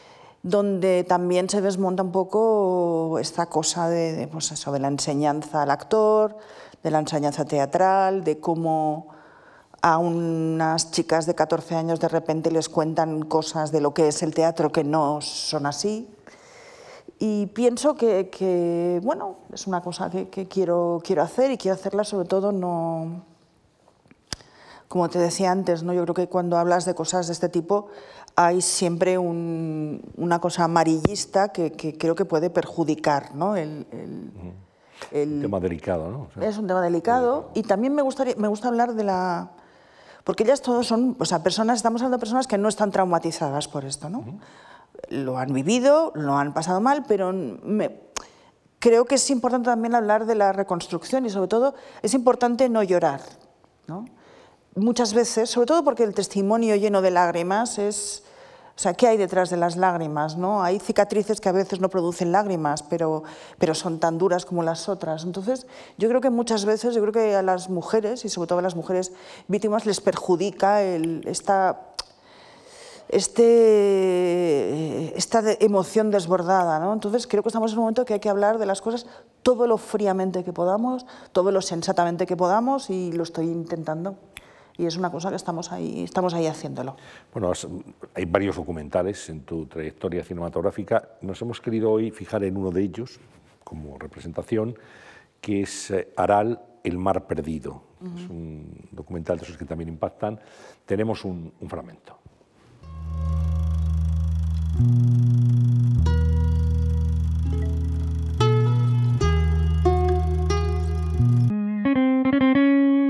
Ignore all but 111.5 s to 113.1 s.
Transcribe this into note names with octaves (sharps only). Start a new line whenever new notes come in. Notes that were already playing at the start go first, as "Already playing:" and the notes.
Already playing: G#3
C#4
C4
C4
C#4
C4
C#4